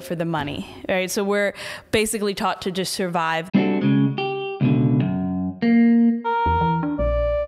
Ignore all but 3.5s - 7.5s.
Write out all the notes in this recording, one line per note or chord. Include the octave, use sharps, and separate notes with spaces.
G3 C4 D4 F#4 A4
C#3 G#3
G4
C#2 B2 D3
F#2
A#3
A#4
E2
E3
D4
A#1 D5